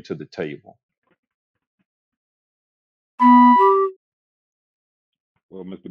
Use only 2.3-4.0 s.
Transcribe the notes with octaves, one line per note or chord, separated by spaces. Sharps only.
B3 B5
G4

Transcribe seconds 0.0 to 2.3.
to the table.